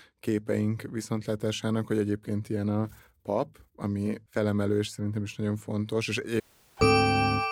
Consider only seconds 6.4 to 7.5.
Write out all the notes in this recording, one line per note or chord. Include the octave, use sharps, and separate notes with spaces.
D2 G#2 C4 A4 G5 D6 D7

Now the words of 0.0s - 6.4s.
képeink viszontlátásának, hogy egyébként ilyen a pap, ami felemelő, és szerintem is nagyon fontos, és,